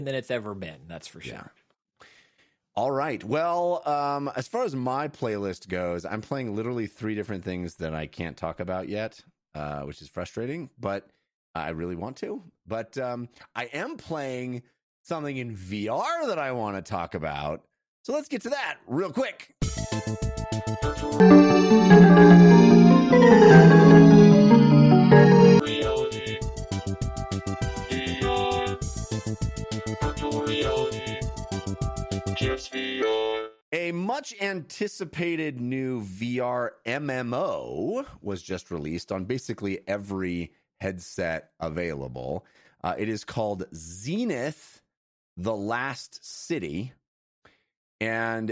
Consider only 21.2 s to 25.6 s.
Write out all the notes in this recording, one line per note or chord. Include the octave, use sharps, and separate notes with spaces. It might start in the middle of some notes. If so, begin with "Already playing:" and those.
Already playing: F#3 G4 A4
D4
F#3
A3
F3 G#4
G4
D4
G#4
F3 G#4
A#3
F3
C4
F3 B4
A#4
G#3 A4
G#4
E3 G4
C#4 G#4
E3 G#4
G#3
D3
A#3
D3
F#3
D3 G#4 A#4
A#3